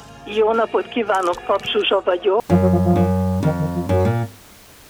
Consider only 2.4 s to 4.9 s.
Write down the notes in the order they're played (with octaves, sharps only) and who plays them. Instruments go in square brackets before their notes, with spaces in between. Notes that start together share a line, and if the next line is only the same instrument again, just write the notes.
[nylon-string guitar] F#2 [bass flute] F3
[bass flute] F#3
F3
F3
[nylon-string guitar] F#2
[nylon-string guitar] F2 [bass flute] D#3
[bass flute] D#3
F3
[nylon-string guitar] F#2 [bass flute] F#3
[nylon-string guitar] A#2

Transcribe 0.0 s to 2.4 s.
Jó napot kívánok, Papsuzsa vagyok.